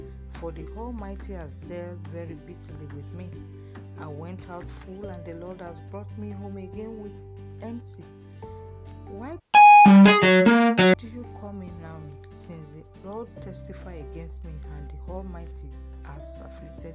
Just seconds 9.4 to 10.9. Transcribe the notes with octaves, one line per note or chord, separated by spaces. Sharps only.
G#5
G3
G#4
F#3
A#3
F#3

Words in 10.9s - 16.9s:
do you call me Naomi, since the Lord testify against me, and the Almighty has afflicted